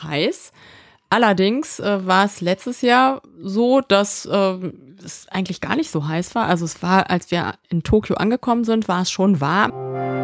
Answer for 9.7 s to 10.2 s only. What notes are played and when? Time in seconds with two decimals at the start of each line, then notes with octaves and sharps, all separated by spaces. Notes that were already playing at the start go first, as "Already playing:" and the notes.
Already playing: C3 F3 C4
9.93 D5 F5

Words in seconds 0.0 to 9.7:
heiß. Allerdings äh, war es letztes Jahr so, dass äh, es eigentlich gar nicht so heiß war. Also es war, als wir in Tokio angekommen sind, war es schon warm.